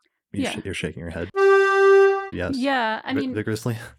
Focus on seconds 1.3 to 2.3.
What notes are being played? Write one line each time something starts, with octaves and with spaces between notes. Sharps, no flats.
G4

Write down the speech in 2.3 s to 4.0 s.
Yes. Yeah. I mean, vigorously.